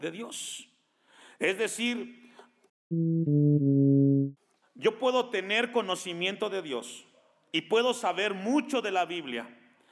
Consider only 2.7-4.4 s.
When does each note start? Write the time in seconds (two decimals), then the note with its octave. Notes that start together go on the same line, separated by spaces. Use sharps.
2.91 E3
3.26 D3
3.59 C#3